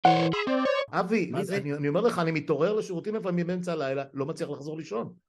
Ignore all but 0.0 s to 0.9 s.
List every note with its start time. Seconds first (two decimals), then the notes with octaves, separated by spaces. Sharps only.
0.05 E3 A#4 C5 C#5 F#5
0.33 G#4 B5 C6 E6
0.47 C4 C5 D5
0.65 C#5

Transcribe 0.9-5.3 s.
אבי, אני, אני אומר לך, אני מתעורר לשירותים לפעמים באמצע הלילה, לא מצליח לחזור לישון.